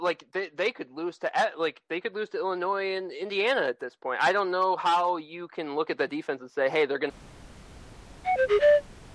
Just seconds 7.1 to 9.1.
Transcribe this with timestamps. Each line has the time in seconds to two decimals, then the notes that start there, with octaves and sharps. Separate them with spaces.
8.25 F#5
8.37 C5
8.49 G#4
8.61 D5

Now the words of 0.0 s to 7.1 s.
Like they they could lose to like they could lose to Illinois and Indiana at this point. I don't know how you can look at the defense and say, hey, they're going